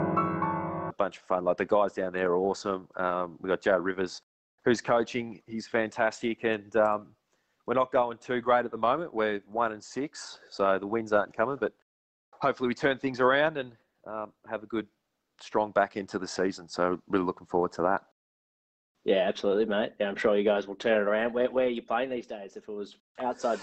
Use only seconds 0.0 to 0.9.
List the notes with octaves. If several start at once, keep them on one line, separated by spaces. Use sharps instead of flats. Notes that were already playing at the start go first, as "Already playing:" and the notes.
Already playing: G#1 F#2 E3 G#3
C#6 E6
A5 C#6